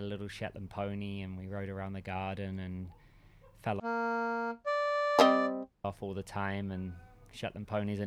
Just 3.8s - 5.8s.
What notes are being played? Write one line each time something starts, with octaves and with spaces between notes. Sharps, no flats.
A#3
D5
G3 C4 D#5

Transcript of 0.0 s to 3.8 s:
a little Shetland pony, and we rode around the garden and fell